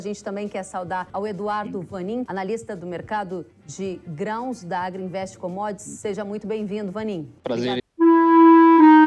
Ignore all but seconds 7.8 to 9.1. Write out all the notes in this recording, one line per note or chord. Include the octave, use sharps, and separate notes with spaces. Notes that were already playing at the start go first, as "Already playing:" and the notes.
E4
D#4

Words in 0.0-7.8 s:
A gente também quer saudar ao Eduardo Vanin, analista do mercado de grãos da Agriinvest Commodities. Seja muito bem-vindo, Vanin. Prazer Obrigada.